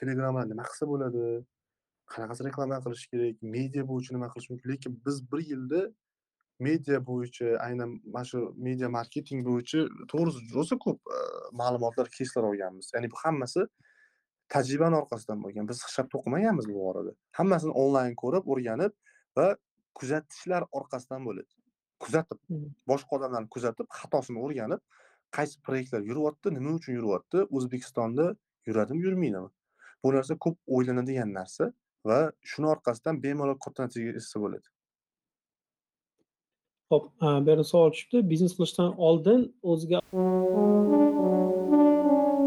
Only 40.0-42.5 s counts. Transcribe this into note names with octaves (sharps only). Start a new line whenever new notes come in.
F#3
G#3
D4
F#3
D4
C#4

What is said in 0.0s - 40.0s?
telegramma nima qilsa bo'ladi qanaqasi reklama qilish kerak media bo'yicha nima qilish mumkin? Lekin biz bir yilda media bo'yicha aynan mana shu media marketing bo'yicha to'g'risi rosa ko'p e, ma'lumotlar keyslar olganmiz. Ya'ni bu hammasi tajribani orqasidan bo'lgan. Biz hisob o'qimaganmiz bu borada. Hammasini onlayn ko'rib o'rganib va kuzatishlar orqasidan bo'ladi. Kuzatib Mhm. boshqa odamlarni kuzatib xatosini o'rganib qaysi proyektlar yuryapti nima uchun yuryapti o'zbekistonda yuradimi yurmaydimi bu narsa ko'p o'ylanadigan narsa va shuni orqasidan bemalol katta natijaga erishsa bo'ladi Hop, bu yerda savol tushibdi. Biznes qilishdan oldin o'ziga